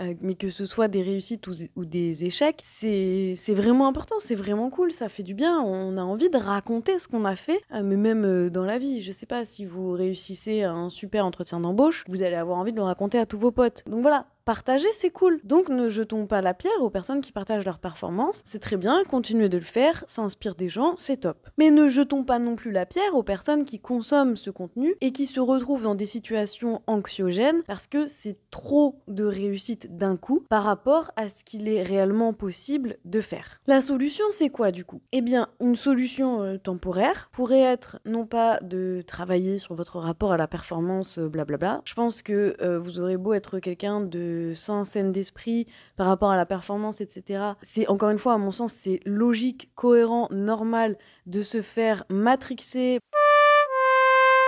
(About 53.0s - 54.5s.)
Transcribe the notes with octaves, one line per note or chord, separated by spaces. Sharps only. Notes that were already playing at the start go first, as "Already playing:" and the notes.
D5
C5